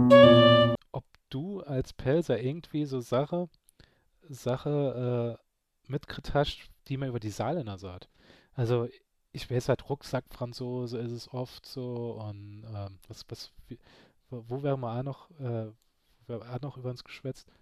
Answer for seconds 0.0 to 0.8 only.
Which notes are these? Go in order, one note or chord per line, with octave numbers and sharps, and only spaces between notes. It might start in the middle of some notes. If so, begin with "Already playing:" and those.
Already playing: B2
C#5
A#2 D5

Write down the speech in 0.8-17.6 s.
ob du als Pelzer irgendwie so Sache, Sache äh, hast, die man über die Saarländer sagt. Also ich weiß halt Rucksackfranzose ist es oft so und ähm, was, was, wie, wo, wären wir auch noch, äh, wir auch noch über uns geschwätzt?